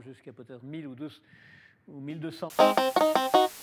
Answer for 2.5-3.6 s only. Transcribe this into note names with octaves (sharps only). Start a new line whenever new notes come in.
G#3 C4 D#4
C4
F#4
D#4
C4
D#4 F#4